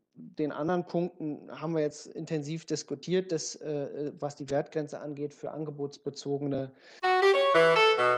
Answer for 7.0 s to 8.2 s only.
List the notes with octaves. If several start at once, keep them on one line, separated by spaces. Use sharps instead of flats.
F#4
G4
C#5
E3
A4
B2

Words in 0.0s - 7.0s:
den anderen Punkten haben wir jetzt intensiv diskutiert, dass, äh, was die Wertgrenze angeht für angebotsbezogene